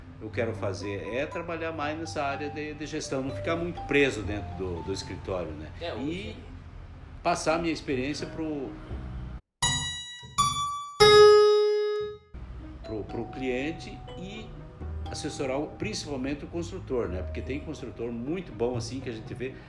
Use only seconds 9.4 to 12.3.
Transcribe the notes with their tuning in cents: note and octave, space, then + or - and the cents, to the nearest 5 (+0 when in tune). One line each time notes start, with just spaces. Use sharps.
B5 -30
D6 -30
G#4 +15